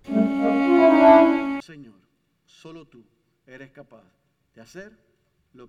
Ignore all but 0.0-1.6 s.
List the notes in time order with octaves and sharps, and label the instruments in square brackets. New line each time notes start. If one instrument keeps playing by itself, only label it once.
[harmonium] G3 A3 [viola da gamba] C#4
[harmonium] G#3 A#3
F4
E4
D#4
D4 E4